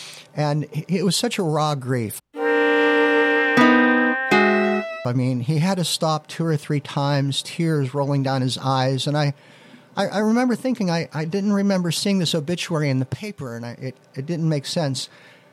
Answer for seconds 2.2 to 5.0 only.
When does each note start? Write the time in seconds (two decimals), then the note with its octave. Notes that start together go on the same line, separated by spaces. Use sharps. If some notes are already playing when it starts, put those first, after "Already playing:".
2.39 C4 D4 A#4
3.57 B3 D#4
4.31 G#3 F#4 E5